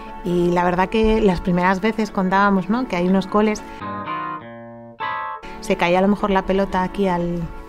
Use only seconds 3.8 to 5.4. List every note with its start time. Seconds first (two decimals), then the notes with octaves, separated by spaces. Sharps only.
3.81 G2 A#2 G#3 D#4
4.06 D#3 F#3 B3 D#4 F4 A#4
4.41 A#2
5.00 A4 C5 C#5 D#5 B5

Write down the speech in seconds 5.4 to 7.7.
se caía a lo mejor la pelota aquí al,